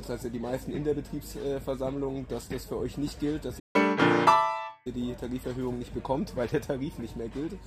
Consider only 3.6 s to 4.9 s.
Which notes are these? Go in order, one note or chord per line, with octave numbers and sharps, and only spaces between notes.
G3 A3 D4 C#7
G1 F2 A#2 D3
E5 A5 B5 D6